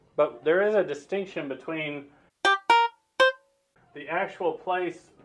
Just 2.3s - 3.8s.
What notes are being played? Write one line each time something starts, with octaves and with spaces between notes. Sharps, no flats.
G4
A#4
C5